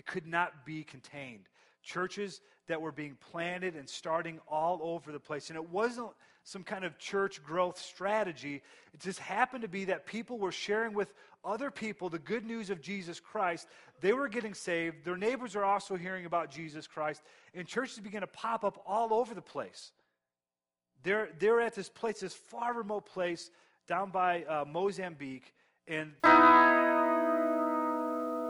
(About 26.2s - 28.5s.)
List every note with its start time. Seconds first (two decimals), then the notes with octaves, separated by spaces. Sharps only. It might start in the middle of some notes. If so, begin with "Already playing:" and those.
26.24 B3 D#4 E4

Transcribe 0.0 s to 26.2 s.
could not be contained. Churches that were being planted and starting all over the place. And it wasn't some kind of church growth strategy. It just happened to be that people were sharing with other people the good news of Jesus Christ. They were getting saved. Their neighbors are also hearing about Jesus Christ. And churches began to pop up all over the place. They're, they're at this place, this far remote place down by uh, Mozambique. And